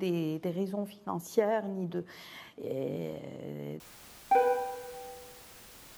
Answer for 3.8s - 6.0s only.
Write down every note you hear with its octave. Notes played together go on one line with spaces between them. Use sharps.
B4 G5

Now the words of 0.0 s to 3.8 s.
des- des raisons financières, ni de. et